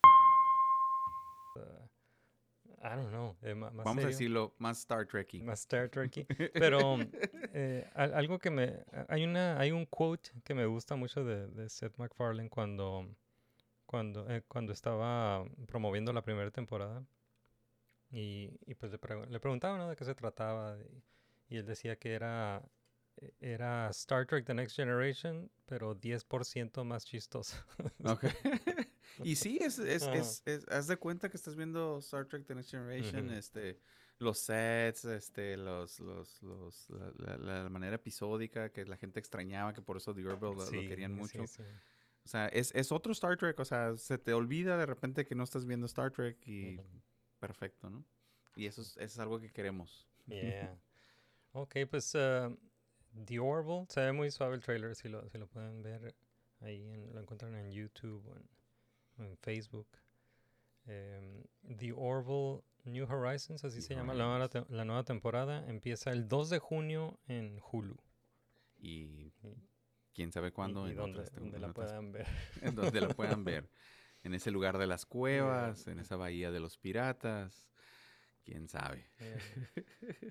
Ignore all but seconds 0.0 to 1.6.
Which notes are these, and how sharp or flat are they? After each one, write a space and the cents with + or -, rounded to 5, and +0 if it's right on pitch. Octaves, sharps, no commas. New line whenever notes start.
C6 +25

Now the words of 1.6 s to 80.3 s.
ah, I don't know, eh, más Vamos a decirlo más Star Trekky. Más Star Trekky. Pero eh, al- algo que me... Hay, una, hay un quote que me gusta mucho de, de Seth MacFarlane cuando, cuando, eh, cuando estaba promoviendo la primera temporada. Y, y pues le, pregu- le preguntaba, ¿no? De qué se trataba. Y, y él decía que era, era Star Trek The Next Generation, pero 10% más chistoso. Ok. y sí, es, es, es, es- haz de cuenta que estás viendo Star Trek The Next Generation, este, los sets, este, los, los, los, la, la- la manera episódica que la gente extrañaba, que por eso The Orville lo, lo Sí, querían sí, mucho. sí. O sea, es, es otro Star Trek, o sea, se te olvida de repente que no estás viendo Star Trek y perfecto, ¿no? Y eso es, eso es algo que queremos. Yeah. Ok, pues uh, The Orville, se ve muy suave el trailer, si lo, si lo pueden ver ahí, en- lo encuentran en YouTube o en, en Facebook. Em, The Orville New Horizons, así se llama la nueva, te- la nueva temporada, empieza el 2 de junio en Hulu. Y quién sabe cuándo y en donde- otras- donde en la otras- puedan ver. En donde la puedan ver. En ese lugar de las cuevas, en esa bahía de los piratas. Quién sabe. Yeah.